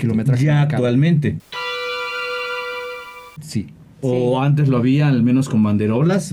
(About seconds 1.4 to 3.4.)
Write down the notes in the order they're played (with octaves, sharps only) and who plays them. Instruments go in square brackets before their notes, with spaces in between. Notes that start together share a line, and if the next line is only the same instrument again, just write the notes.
[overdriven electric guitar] B4 [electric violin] D6 [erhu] F6